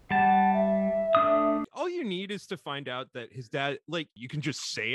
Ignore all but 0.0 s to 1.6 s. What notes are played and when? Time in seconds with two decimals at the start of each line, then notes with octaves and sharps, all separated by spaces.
0.11 G3 F#5 A5
0.54 E5
1.15 A3 D4 D#6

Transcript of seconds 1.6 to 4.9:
All you need is to find out that his dad like you can just say